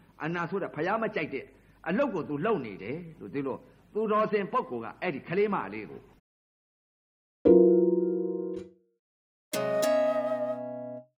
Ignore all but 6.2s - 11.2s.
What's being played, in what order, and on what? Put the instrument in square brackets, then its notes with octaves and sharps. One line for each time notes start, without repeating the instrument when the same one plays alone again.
[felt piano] F#3 E4 F4 A#4 B4
[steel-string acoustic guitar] C3 F#3 G#3 [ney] D#5
[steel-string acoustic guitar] B2 C#4 E5